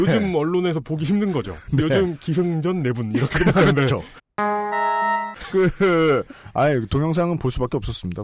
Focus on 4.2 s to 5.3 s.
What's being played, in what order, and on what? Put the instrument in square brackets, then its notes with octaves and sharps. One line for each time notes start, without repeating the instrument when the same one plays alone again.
[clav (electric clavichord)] G#3
[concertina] E5 A#5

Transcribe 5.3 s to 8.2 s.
그, 아예 동영상은 볼 수밖에 없었습니다.